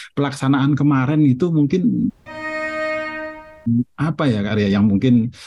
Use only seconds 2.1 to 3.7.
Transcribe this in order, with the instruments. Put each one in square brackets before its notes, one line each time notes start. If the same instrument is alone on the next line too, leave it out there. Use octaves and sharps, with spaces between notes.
[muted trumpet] D#4 [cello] D#5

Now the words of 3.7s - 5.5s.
apa ya karya yang mungkin